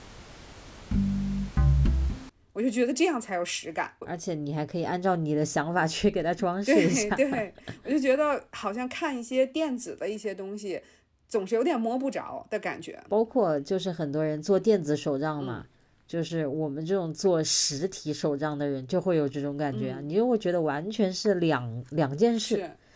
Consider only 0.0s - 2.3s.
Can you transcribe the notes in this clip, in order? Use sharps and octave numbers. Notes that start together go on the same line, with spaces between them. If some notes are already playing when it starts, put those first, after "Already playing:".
G1 G3
C2 C#3
D#3 E4
C4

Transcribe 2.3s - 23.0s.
我就觉得这样才有实感。而且你还可以按照你的想法去给它装饰一对下。对，我就觉得好像看一些电子的一些东西，总是有点摸不着的感觉。包括就是很多人做电子手账嗯嘛，就是我们这种做实体手账的人就会有这种感觉啊，嗯你就会觉得完全是两两件事。